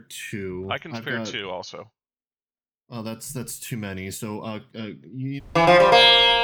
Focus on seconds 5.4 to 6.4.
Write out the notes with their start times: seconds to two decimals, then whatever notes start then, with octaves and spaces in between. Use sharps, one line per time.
5.55 E3
5.67 F3
5.80 G3
5.92 A#3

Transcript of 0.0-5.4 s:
two. I can I've spare got- two also. Oh, that's that's too many. So, uh, uh you